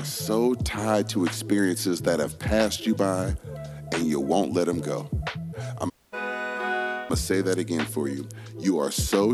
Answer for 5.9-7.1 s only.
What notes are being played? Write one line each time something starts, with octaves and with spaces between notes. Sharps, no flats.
G#3 B3 F#4 B4
G#3 B3 F#4 B4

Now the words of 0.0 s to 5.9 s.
so tied to experiences that have passed you by and you won't let them go. I'm